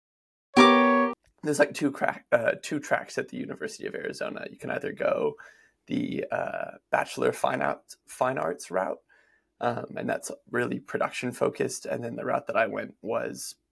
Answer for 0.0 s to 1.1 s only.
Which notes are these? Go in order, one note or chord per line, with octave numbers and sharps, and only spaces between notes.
B3 G4 A#4 C#5 D6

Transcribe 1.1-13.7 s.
there's like two, crack, uh, two tracks at the University of Arizona. You can either go the uh, Bachelor of Fine, Art, Fine Arts route, um, and that's really production focused. And then the route that I went was